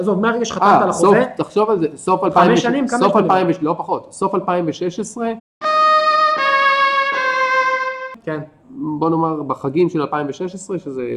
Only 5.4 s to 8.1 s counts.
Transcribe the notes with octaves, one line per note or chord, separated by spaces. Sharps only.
D#5
C#5
C5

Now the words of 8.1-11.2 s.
כן, בוא נאמר בחגים של 2016, שזה